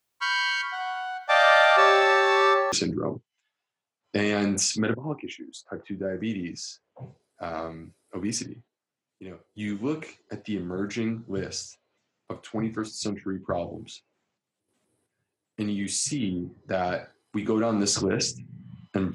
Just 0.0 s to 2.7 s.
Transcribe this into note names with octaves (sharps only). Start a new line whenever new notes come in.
B5 C#6 F6 G6
F#5
D5 D#5 F5 G5 A5 D6
G4 C#5 A5 E6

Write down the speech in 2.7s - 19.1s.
syndrome, and metabolic issues, type 2 diabetes, um, obesity. You know, you look at the emerging list of 21st century problems, and you see that we go down this list, and